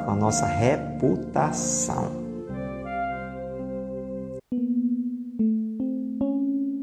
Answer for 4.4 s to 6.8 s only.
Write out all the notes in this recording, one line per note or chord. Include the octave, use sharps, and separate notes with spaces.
B3
A#3
A3
C4
C#4